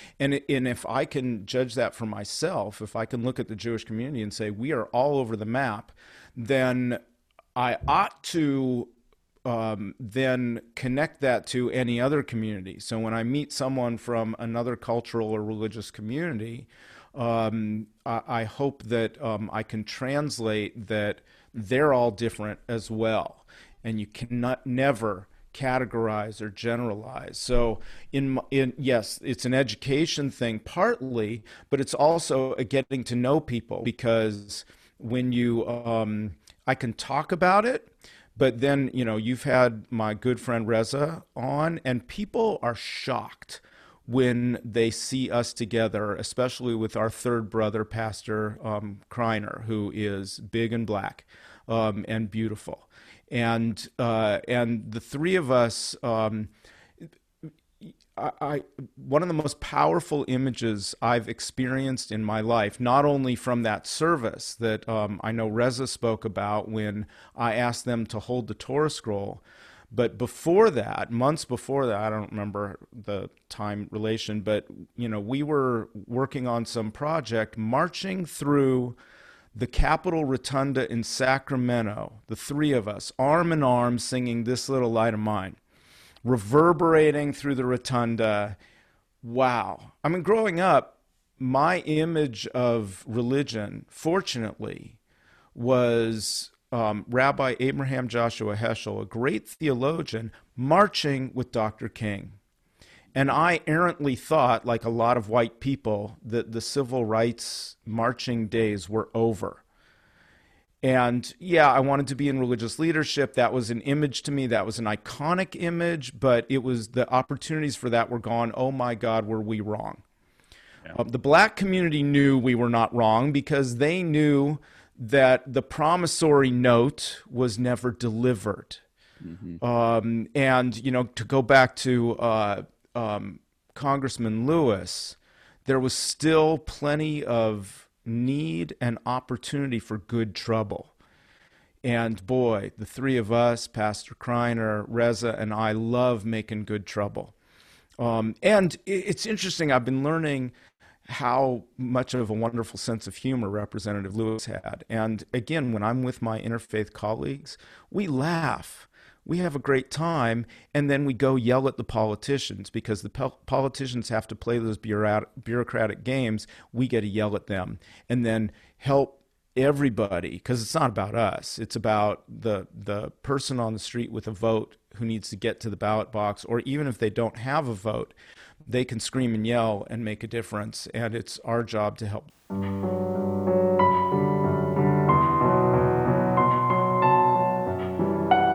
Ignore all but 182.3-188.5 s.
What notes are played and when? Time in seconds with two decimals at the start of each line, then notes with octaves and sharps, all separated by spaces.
182.50 G2
182.83 F#3
183.15 G2
183.47 F#3
183.79 F#2 B5
184.12 D3 G3
184.44 F#2
184.76 D3 G3
185.08 E2 C6
185.41 B2 F#3
185.73 E2
186.05 B2 F#3
186.37 B2 C6
186.70 F#3 C6
187.02 B2 A5
187.35 F#3
187.66 F#2
187.99 E3 G3
188.31 F#5